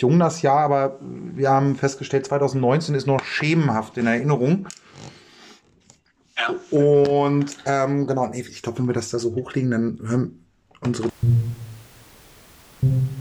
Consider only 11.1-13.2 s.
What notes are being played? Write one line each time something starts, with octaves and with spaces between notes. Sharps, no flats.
A#2
C3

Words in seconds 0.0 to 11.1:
jung, das Jahr, aber wir haben festgestellt, 2019 ist noch schemenhaft in Erinnerung. Ja. Und ähm, genau, nee, ich glaube, wenn wir das da so hochlegen, dann hören unsere